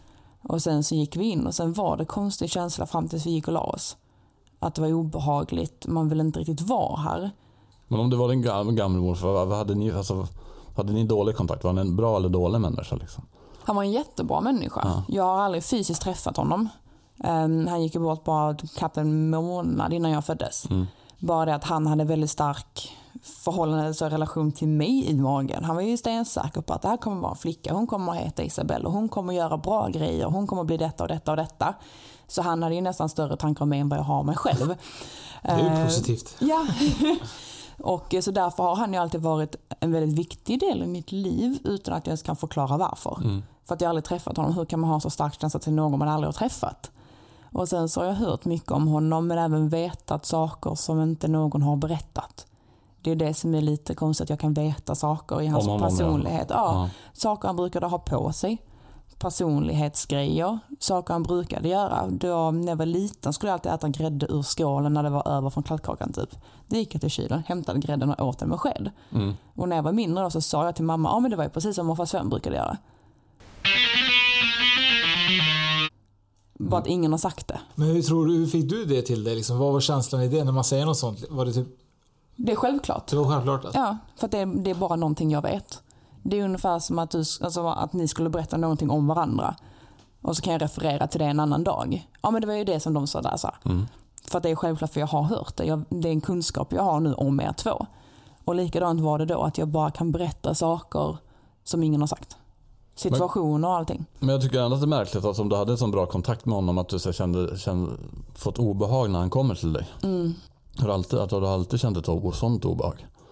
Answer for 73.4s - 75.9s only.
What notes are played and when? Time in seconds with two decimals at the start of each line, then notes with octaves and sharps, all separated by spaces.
73.66 G3
73.75 B3
73.84 A#3
73.93 B3
74.01 C4
74.08 B3
74.41 A#3
74.60 B3
74.78 C4
74.90 A#3
75.03 E3
75.15 F3
75.28 F#3
75.40 D#3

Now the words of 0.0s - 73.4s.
Och sen så gick vi in och sen var det konstig känsla fram tills vi gick och la oss. Att det var obehagligt, man ville inte riktigt vara här. Men om det var din gam- gammelmorfar, vad hade ni, alltså, hade ni dålig kontakt? Var han en bra eller dålig människa? Liksom? Han var en jättebra människa. Ja. Jag har aldrig fysiskt träffat honom. Ehm, han gick ju bort bara knappt en månad innan jag föddes. Bara det att han hade väldigt stark förhållande, så relation till mig i magen. Han var ju stensäker på att det här kommer vara en flicka, hon kommer att heta Isabelle och hon kommer att göra bra grejer, hon kommer att bli detta och detta och detta. Så han hade ju nästan större tankar om mig än vad jag har om mig själv. Det är ju Eh, positivt. Ja. och eh, så därför har han ju alltid varit en väldigt viktig del i mitt liv utan att jag ens kan förklara varför. För att jag aldrig träffat honom. Hur kan man ha så stark känsla till någon man aldrig har träffat? Och sen så har jag hört mycket om honom men även vetat saker som inte någon har berättat. Det är det som är lite konstigt, att jag kan veta saker i hans Om ja. personlighet. Ja. Ja. Saker han brukade ha på sig. Personlighetsgrejer. Saker han brukade göra. Då, när jag var liten skulle jag alltid äta grädde ur skålen när det var över från kladdkakan typ. Då gick jag till kylen, hämtade grädden och åt den med sked. Mm. Och när jag var mindre då så sa jag till mamma, ja men det var ju precis som morfar Sven brukade göra.